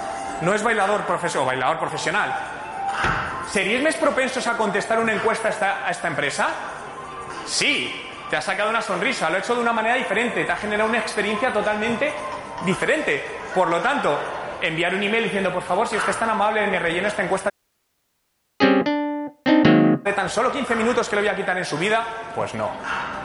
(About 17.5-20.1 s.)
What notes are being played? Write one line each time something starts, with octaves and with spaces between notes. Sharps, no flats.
G3 C4 C#4 G#4
D4
C4 D4 D#4
D#3 F#3 G#3 A#3 C4